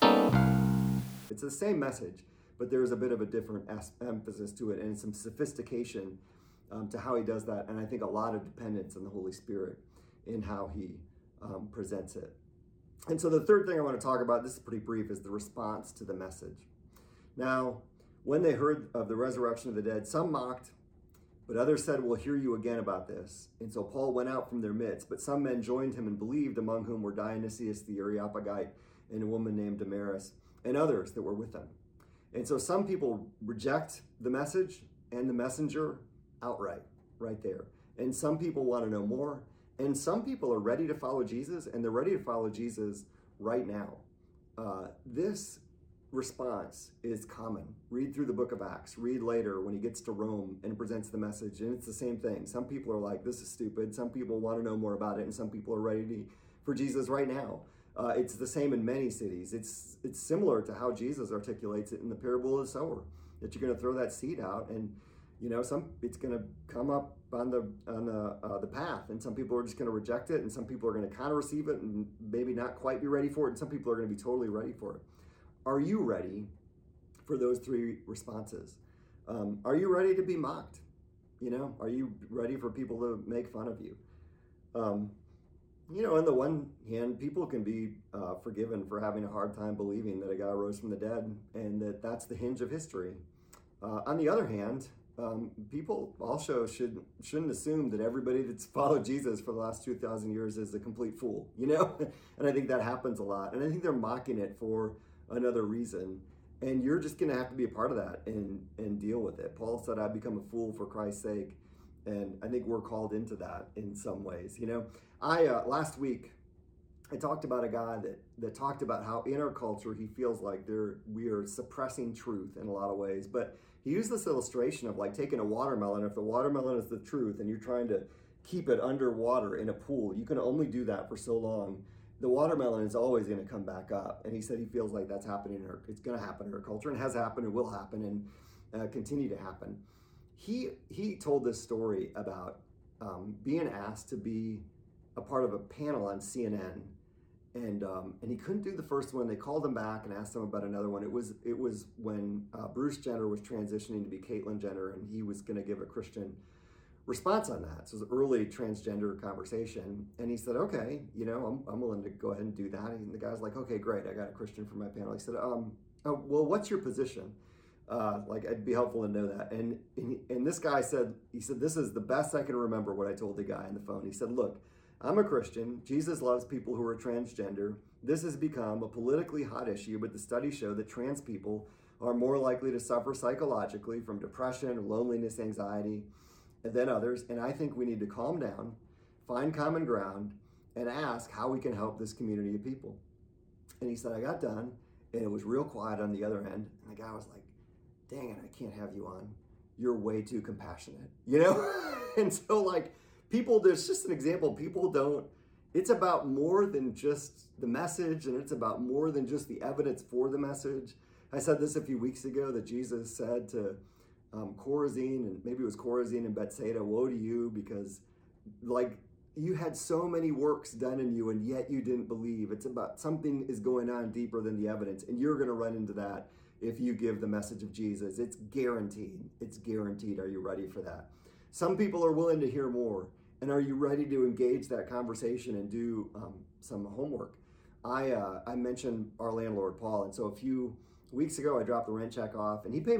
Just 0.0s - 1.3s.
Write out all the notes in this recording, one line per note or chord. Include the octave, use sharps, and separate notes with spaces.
G3 A#3 B3 C#4 D#4 A4
C2 F5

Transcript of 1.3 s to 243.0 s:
It's the same message, but there's a bit of a different as- emphasis to it and some sophistication um, to how he does that. And I think a lot of dependence on the Holy Spirit in how he um, presents it. And so the third thing I want to talk about, this is pretty brief, is the response to the message. Now, when they heard of the resurrection of the dead, some mocked, but others said, We'll hear you again about this. And so Paul went out from their midst, but some men joined him and believed, among whom were Dionysius the Areopagite and a woman named Damaris, and others that were with them. And so some people reject the message and the messenger outright, right there. And some people want to know more. And some people are ready to follow Jesus, and they're ready to follow Jesus right now. Uh, this response is common. Read through the book of Acts, read later when he gets to Rome and presents the message, and it's the same thing. Some people are like, this is stupid. Some people want to know more about it, and some people are ready to, for Jesus right now. Uh, it's the same in many cities. It's it's similar to how Jesus articulates it in the parable of the sower, that you're going to throw that seed out and you know some it's going to come up on the on the uh, the path and some people are just going to reject it and some people are going to kind of receive it and maybe not quite be ready for it and some people are going to be totally ready for it. Are you ready for those three responses? Um, are you ready to be mocked? You know are you ready for people to make fun of you? Um, you know on the one hand people can be uh, forgiven for having a hard time believing that a guy rose from the dead and that that's the hinge of history. Uh, on the other hand um, people also should shouldn't assume that everybody that's followed Jesus for the last two thousand years is a complete fool, you know. and I think that happens a lot, and I think they're mocking it for another reason. And you're just going to have to be a part of that and and deal with it. Paul said, "I become a fool for Christ's sake." and I think we're called into that in some ways. You know, I uh, last week I talked about a guy that that talked about how in our culture he feels like there we are suppressing truth in a lot of ways. But he used this illustration of like taking a watermelon. If the watermelon is the truth, and you're trying to keep it underwater in a pool, you can only do that for so long. The watermelon is always going to come back up, and he said he feels like that's happening in our. It's going to happen in our culture, and has happened, and will happen, and uh, continue to happen. He he told this story about um, being asked to be a part of a panel on CNN, and um, and he couldn't do the first one. They called him back and asked him about another one. It was it was when uh, Bruce Jenner was transitioning to be Caitlyn Jenner, and he was going to give a Christian response on that. So it was early transgender conversation, and he said, "Okay, you know, I'm, I'm willing to go ahead and do that." And the guy's like, "Okay, great, I got a Christian for my panel." He said, "Um, oh, well, what's your position?" Uh, like it'd be helpful to know that. And, and and this guy said, he said, "This is the best I can remember." What I told the guy on the phone. He said, "Look." I'm a Christian. Jesus loves people who are transgender. This has become a politically hot issue, but the studies show that trans people are more likely to suffer psychologically from depression, loneliness, anxiety than others. And I think we need to calm down, find common ground, and ask how we can help this community of people. And he said, I got done, and it was real quiet on the other end. And the guy was like, Dang it, I can't have you on. You're way too compassionate, you know? and so, like, people, there's just an example. People don't, it's about more than just the message and it's about more than just the evidence for the message. I said this a few weeks ago that Jesus said to um, Chorazin, and maybe it was Chorazin and Bethsaida, woe to you because like you had so many works done in you and yet you didn't believe. It's about something is going on deeper than the evidence and you're going to run into that if you give the message of Jesus. It's guaranteed. It's guaranteed. Are you ready for that? Some people are willing to hear more. And are you ready to engage that conversation and do um, some homework? I, uh, I mentioned our landlord, Paul. And so a few weeks ago, I dropped the rent check off, and he paid